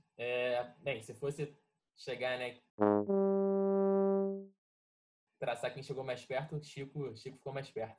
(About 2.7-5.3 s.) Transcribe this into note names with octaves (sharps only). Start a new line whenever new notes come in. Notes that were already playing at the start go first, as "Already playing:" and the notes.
G#2
G3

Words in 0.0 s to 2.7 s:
É, bem, se fosse chegar, né?